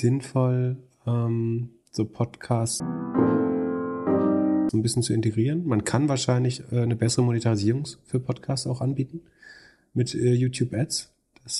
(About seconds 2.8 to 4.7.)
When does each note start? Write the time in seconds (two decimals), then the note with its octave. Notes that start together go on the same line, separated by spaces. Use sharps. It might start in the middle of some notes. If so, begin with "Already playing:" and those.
Already playing: C3 E3 G3 B3
3.14 A#2 F3 A3 C4
4.07 G3 C4 D#4 G4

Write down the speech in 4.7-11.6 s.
so ein bisschen zu integrieren. Man kann wahrscheinlich äh, eine bessere Monetarisierung für Podcasts auch anbieten mit äh, YouTube Ads. Das